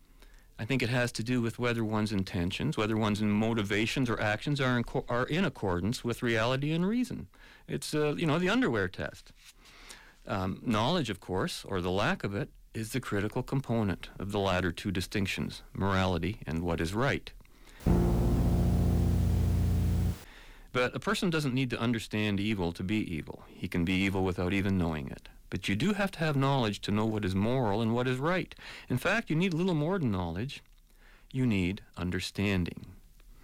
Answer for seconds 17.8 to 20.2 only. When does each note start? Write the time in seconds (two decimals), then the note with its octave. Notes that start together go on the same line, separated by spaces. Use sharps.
17.86 F1 A#1 F2